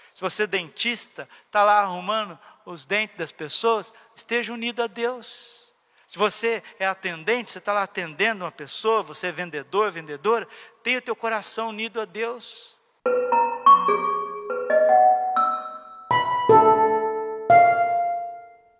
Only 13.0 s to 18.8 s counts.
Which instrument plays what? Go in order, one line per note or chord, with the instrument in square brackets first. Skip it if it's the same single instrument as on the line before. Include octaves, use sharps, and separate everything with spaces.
[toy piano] B4
A#5
C#6
G#4
B4
D#5
F#5
E6
[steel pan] B5
A4
F5